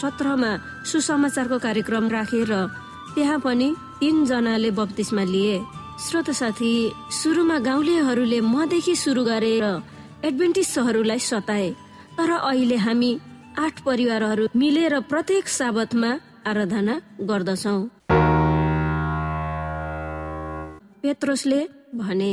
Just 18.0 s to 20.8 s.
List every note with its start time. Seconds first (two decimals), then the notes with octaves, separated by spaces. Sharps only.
18.10 D#2 F#4 A#4